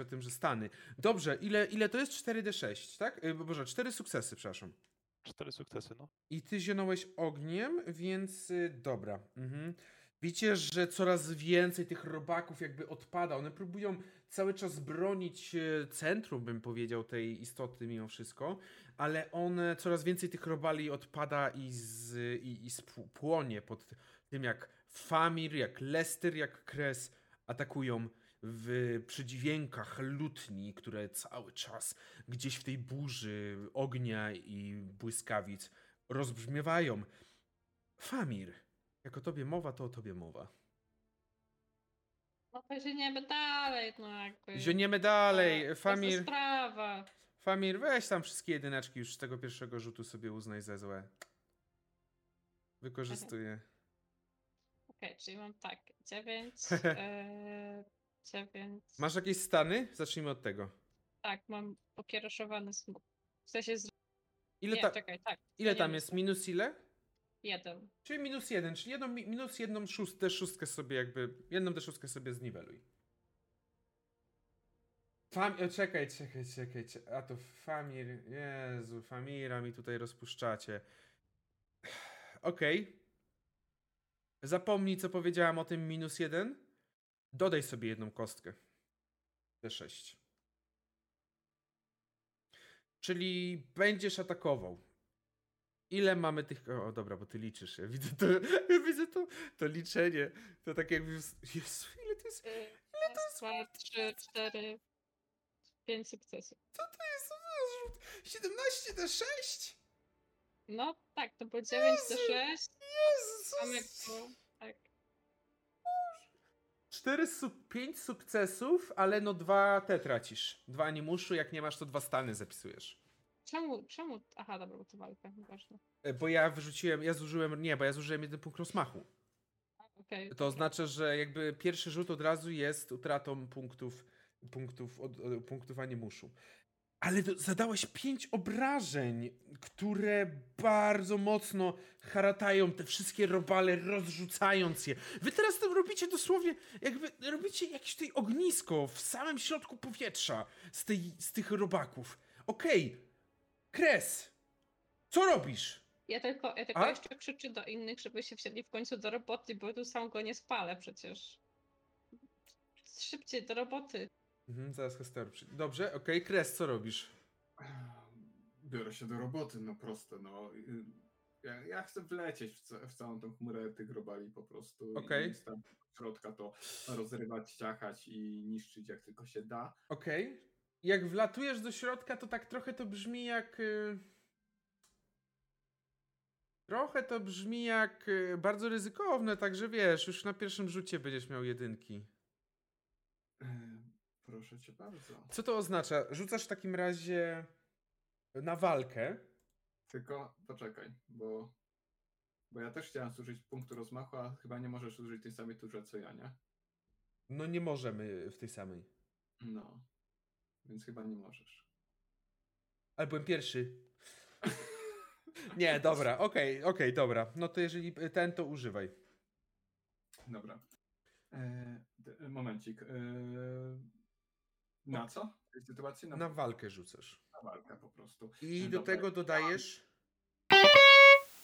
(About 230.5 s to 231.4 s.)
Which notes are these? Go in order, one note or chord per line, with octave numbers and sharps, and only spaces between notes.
G4
D5
C#5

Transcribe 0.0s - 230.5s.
tym, że stany. Dobrze, ile, ile to jest? 4d6, tak? Y, Boże, 4 sukcesy, przepraszam. Cztery sukcesy, no. I ty zionąłeś ogniem, więc y, dobra. Mhm. Widzicie, że coraz więcej tych robaków jakby odpada. One próbują cały czas bronić y, centrum, bym powiedział, tej istoty mimo wszystko, ale one, coraz więcej tych robali odpada i, z, i, i spł- płonie pod tym, jak Famir, jak Lester, jak Kres atakują w przydźwiękach lutni, które cały czas gdzieś w tej burzy ognia i błyskawic rozbrzmiewają. Famir, jak o tobie mowa, to o tobie mowa. No to zieniemy dalej, no jakby. Zioniemy dalej. To jest Famir, sprawa. Famir, weź tam wszystkie jedyneczki już z tego pierwszego rzutu sobie uznaj za złe. Wykorzystuję. Okej, czyli mam tak, 9, e, 9. Masz jakieś stany? Zacznijmy od tego. Tak, mam pokieroszowany smok. W sensie z... Ile, Nie, ta, czekaj, tak. ile tam jest? Minus ile? Jeden. Czyli minus jeden, czyli jedną, mi- minus jedną szóstkę, szóstkę sobie jakby, jedną tę szóstkę sobie zniweluj. Fam... o, Czekaj, czekaj, czekaj, czekaj, a to Famir, Jezu, Famira mi tutaj rozpuszczacie. Okej. Zapomnij, co powiedziałam o tym minus jeden. Dodaj sobie jedną kostkę. D6. Czyli będziesz atakował. Ile mamy tych. O, dobra, bo ty liczysz. Ja widzę to. Ja widzę to, to liczenie. To tak jakby. Jezu, ile to jest. Ile to jest? Dwa, trzy, cztery, pięć sukcesów. Co to jest? Co to jest rzut? 17 do 6? No tak, to było 9 do Jezu! 6. Jezu! Mamy tu, tak. 4 su 5 sukcesów, ale no dwa te tracisz. Dwa animuszu, jak nie masz, to dwa stany zapisujesz. Czemu, czemu? Aha, dobra, bo to walka, ważne. E, Bo ja wyrzuciłem, ja zużyłem, nie, bo ja zużyłem jeden punkt rozmachu. Okej. To oznacza, że jakby pierwszy rzut od razu jest utratą punktów, punktów, od, punktów animuszu. Ale do, zadałeś pięć obrażeń, które bardzo mocno haratają te wszystkie robale, rozrzucając je. Wy teraz to robicie dosłownie, jakby robicie jakieś tutaj ognisko w samym środku powietrza z, tej, z tych robaków. Okej, okay. Kres, co robisz? Ja tylko, ja tylko A? jeszcze krzyczę do innych, żeby się wsiedli w końcu do roboty, bo tu sam go nie spalę przecież. Szybciej do roboty. Mhm, zaraz Hester. Dobrze, okej, Kres, co robisz? Biorę się do roboty, no proste, no. Ja, ja chcę wlecieć w, ca- w całą tą chmurę tych robali po prostu. Okej. I z tam środka to rozrywać, ciachać i niszczyć jak tylko się da. Okej. Jak wlatujesz do środka, to tak trochę to brzmi jak. y, Trochę to brzmi jak y, bardzo ryzykowne, także wiesz, już na pierwszym rzucie będziesz miał jedynki. E, Proszę cię bardzo. Co to oznacza? Rzucasz w takim razie na walkę. Tylko poczekaj, bo, bo ja też chciałem zużyć punktu rozmachu, a chyba nie możesz użyć tej samej turze co ja, nie? No nie możemy w tej samej. No. Więc chyba nie możesz. Ale byłem pierwszy. Nie, dobra, okej, okej, dobra. No to jeżeli ten, to używaj. Dobra. E, momencik. E, na co? W tej sytuacji? Na, Na walkę rzucasz. na walkę po prostu. I E, do dobra. tego dodajesz.